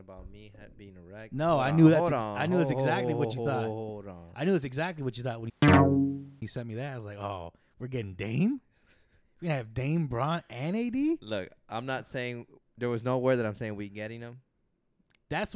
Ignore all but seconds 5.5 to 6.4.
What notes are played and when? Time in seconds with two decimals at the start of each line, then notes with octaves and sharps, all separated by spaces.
5.62 D3
5.68 F#2
5.73 C#3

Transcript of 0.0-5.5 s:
about me being a wreck? No, Hold I knew that's hold ex- on, I knew that's hold- exactly what you thought. Hold on. I knew it's exactly what you thought when